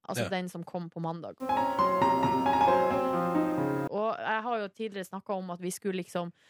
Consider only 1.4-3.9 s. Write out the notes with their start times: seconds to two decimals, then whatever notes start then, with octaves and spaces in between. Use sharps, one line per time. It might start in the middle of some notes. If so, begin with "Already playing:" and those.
Already playing: C4
1.49 G#5
1.56 C#4 A#5
1.79 F#3 C6
2.01 C3 A#5
2.23 C3 A#5
2.46 C#4 G#5
2.53 A#5
2.61 G#5
2.68 F#3 C5
2.91 C4
3.13 F3
3.35 D#4
3.58 C#3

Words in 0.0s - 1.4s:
Altså Ja. den som kom på mandag.